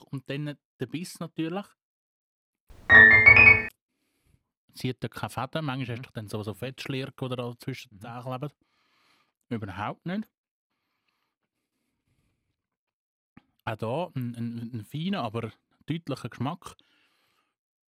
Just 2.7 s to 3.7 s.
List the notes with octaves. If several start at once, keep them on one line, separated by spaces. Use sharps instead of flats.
A#6
A6
C7
C#7
D#7
C#7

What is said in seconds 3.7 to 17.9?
Zieht ja keine Fäden. Manchmal hast du dann so, so Fettschlirke oder auch zwischen den Zähnen kleben. Überhaupt nicht. Auch hier ein, ein, ein feiner, aber deutlicher Geschmack.